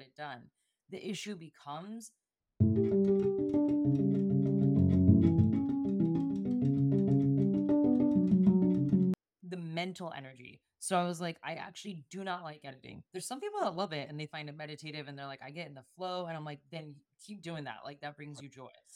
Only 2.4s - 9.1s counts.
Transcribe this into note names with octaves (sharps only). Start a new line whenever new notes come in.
A2
G4
G3
G4
G4
D4
D4
D4
C#3
G3
G3
C#3
G3
C#3
F#2
F#2
A2
E3
A2
C#4
C#4
G3
E3
C#4
G3
B3
C#3
C#3
G3
C#3
C#3
G3
D4
D4
B3
D4
F#3
F#3
F#3
D4
C#3
F#3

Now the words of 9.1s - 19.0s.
the mental energy. So I was like, I actually do not like editing. There's some people that love it and they find it meditative and they're like, I get in the flow. And I'm like, then keep doing that. Like that brings you joy.